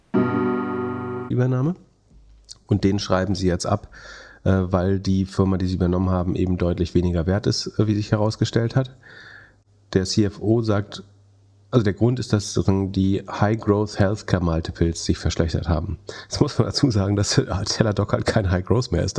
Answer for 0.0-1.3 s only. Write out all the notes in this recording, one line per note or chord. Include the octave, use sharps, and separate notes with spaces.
G2 B2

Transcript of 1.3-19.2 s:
Übernahme. Und den schreiben sie jetzt ab, äh, weil die Firma, die sie übernommen haben, eben deutlich weniger wert ist, äh, wie sich herausgestellt hat. Der CFO sagt, also der Grund ist, dass die High Growth Healthcare Multiples sich verschlechtert haben. Jetzt muss man dazu sagen, dass Teladoc halt kein High Growth mehr ist.